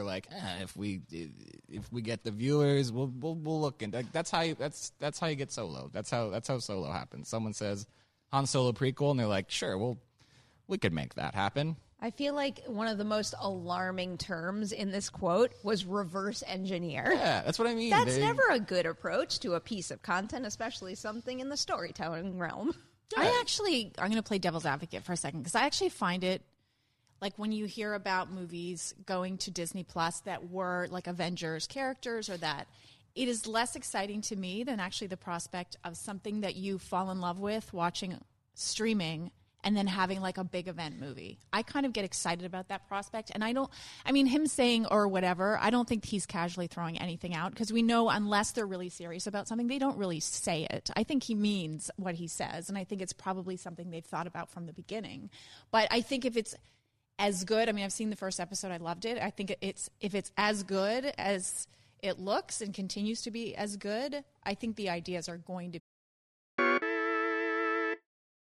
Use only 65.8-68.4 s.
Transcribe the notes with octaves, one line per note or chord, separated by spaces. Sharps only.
B3 F4 G4 C#5 C#6
E4 A4